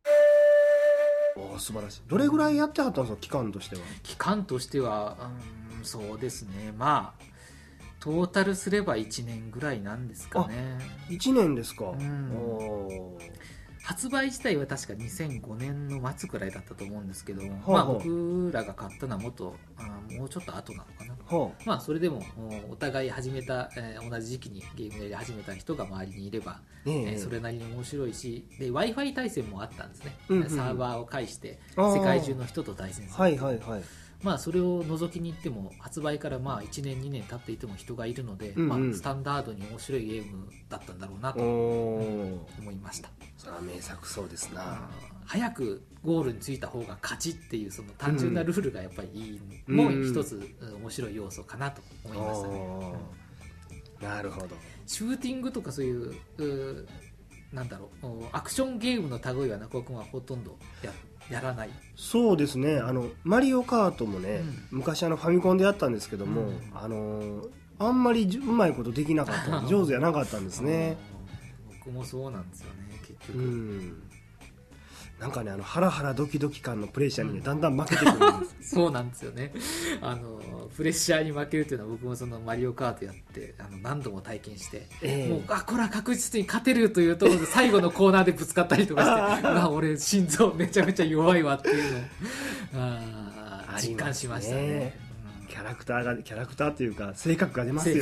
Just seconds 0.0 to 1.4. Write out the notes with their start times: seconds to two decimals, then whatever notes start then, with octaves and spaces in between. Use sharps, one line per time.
0.07 D5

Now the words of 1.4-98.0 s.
おー素晴らしい。どれぐらいやってはったんですか、期間としては？期間としては、うん、そうですね。まあ、トータルすれば1年ぐらいなんですかね。1年ですか。んおー 発売自体は確か2005年の末くらいだったと思うんですけど、あまあはあ僕らが買ったのはもっと、あーもうちょっと後なのかな。はまあそれでもおお互い始めた、えー同じ時期にゲームやり始めた人が周りにいれば、えええーそれなりに面白いし、で、Wi-Fi 対戦もあったんですね。うんうんうんサーバーを介して世界中の人と対戦すあ。る。はいはいはい。まあそれを覗きに行っても発売からまあ1年2年経っていても人がいるので、うんうんまあスタンダードに面白いゲームだったんだろうなと思いました。それは名作そうですな。早くゴールに着いた方が勝ちっていうその単純なルールがやっぱりいいうんもう一つうん面白い要素かなと思いましたね。おーなるほど。シューティングとかそういう、なんだろう、おアクションゲームの類は中尾君はほとんどややらない。そうですね。あの、マリオカートもね、昔あのファミコンでやったんですけども、うんあのーあんまりうまいことできなかった 上手じゃなかったんですね。うん。僕もそうなんですよね、結う局。ん。なんかね、あの、ハラハラドキドキ感のプレッシャーにね、だんだん負けてくるんです。そうなんですよね。あの、プレッシャーに負けるというのは僕もそのマリオカートやって、あの、何度も体験して、ええもう、あ、これは確実に勝てるというところで 最後のコーナーでぶつかったりとかして、 うわ、俺心臓めちゃめちゃ弱いわっていうのを、あーあ実感しましたね。うんキャラクターが、キャラクターっていうか、性格が出ますよね。